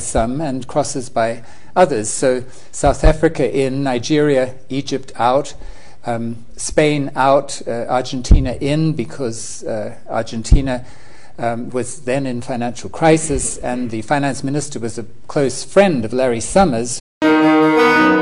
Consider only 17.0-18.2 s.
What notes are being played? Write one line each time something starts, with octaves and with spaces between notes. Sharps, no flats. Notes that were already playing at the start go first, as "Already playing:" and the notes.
D#3 D#4
D#3
D#3
B3
F#2 D#4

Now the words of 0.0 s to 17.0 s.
some and crosses by others. So South Africa in, Nigeria, Egypt out, um, Spain out, uh, Argentina in, because uh, Argentina um, was then in financial crisis, and the finance minister was a close friend of Larry Summers,